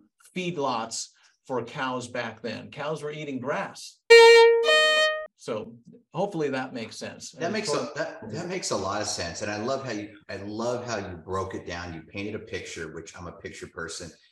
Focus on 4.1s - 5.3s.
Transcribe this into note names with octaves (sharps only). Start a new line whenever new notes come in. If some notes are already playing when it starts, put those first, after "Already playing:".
Already playing: A#4
D#5